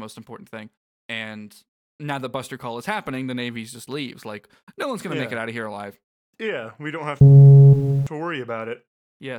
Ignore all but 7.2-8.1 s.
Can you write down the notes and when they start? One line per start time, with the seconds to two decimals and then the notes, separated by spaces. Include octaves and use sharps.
7.21 C#3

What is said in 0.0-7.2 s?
most important thing and now that buster call is happening the navy just leaves like no one's gonna make it out of here alive Yeah, we don't have